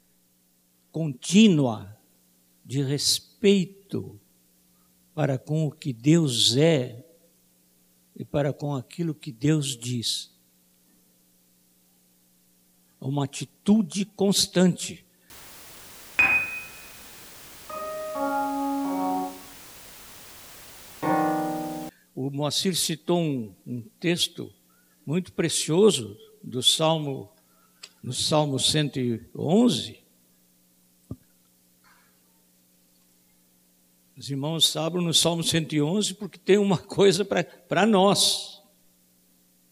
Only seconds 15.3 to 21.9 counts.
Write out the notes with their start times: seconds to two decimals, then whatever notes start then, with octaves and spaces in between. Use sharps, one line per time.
16.19 D#7
17.69 D#5
18.15 C#4
18.84 F#3
21.03 D#3 F3 B3 D4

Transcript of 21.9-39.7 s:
O Moacir citou um, um texto muito precioso do Salmo, no Salmo 111. Os irmãos sabem no Salmo 111 porque tem uma coisa para nós.